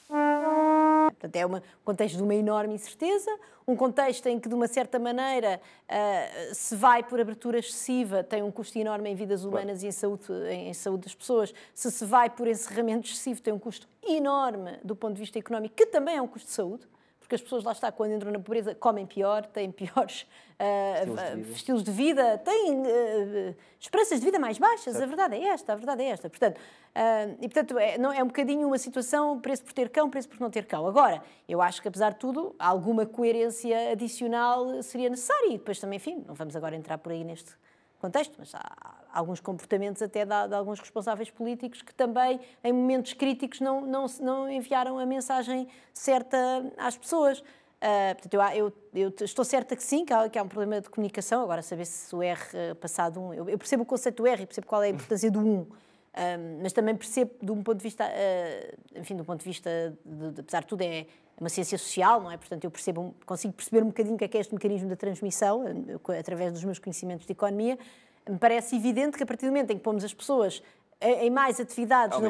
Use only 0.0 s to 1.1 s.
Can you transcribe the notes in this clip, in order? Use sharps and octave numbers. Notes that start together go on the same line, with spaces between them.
D4
D#4